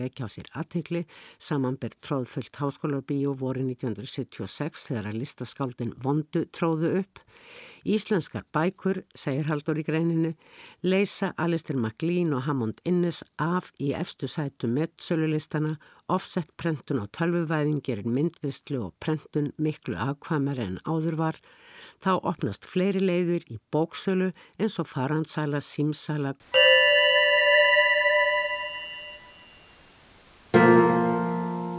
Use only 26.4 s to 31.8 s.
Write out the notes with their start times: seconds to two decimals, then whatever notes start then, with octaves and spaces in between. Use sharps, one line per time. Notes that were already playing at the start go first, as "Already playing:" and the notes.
26.54 C5 D5 B5 F7 F#7
30.54 F3 A#3 E5